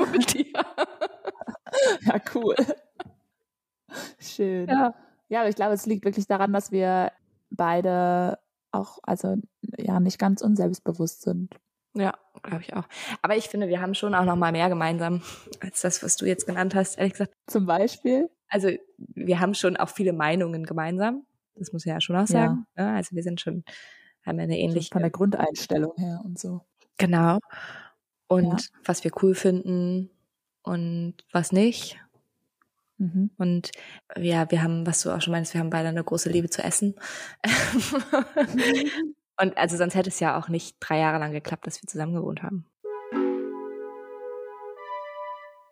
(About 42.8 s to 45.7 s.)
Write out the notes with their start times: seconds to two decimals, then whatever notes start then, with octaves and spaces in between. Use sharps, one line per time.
42.84 G#4 B4
43.12 A#3 C#4 F#4
44.76 D5 B5